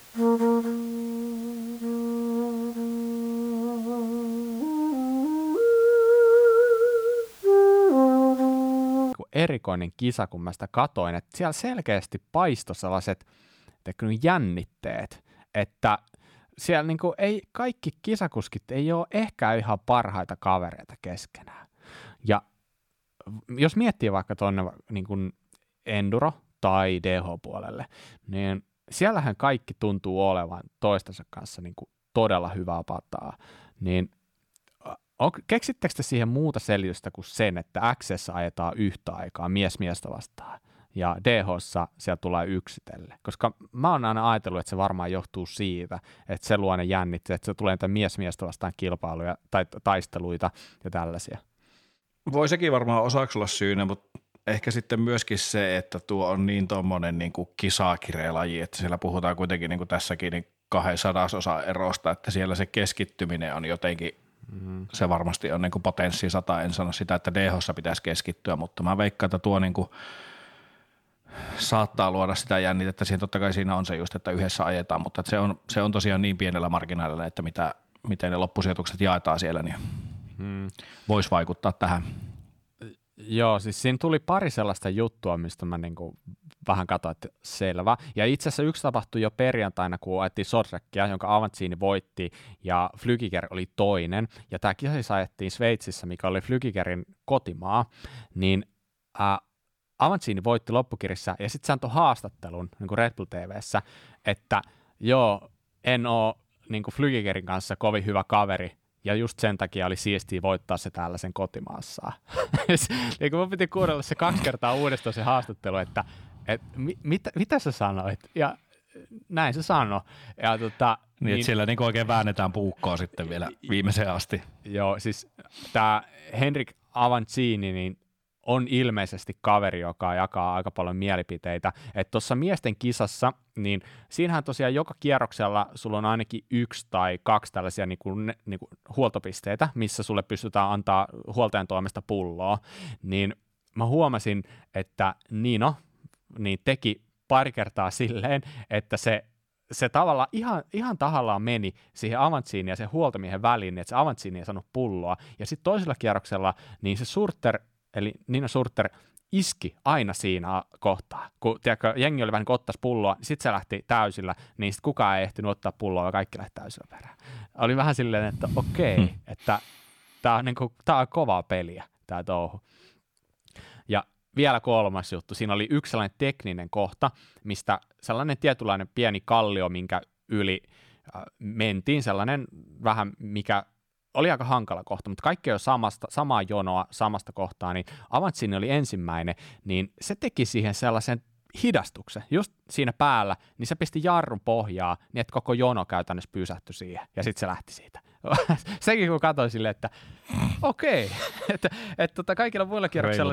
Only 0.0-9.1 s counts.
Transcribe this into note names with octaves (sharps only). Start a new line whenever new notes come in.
A#3
A#3
A#3
A#3
A#3
D#4
C4
D#4
A#4
G4
C4
C4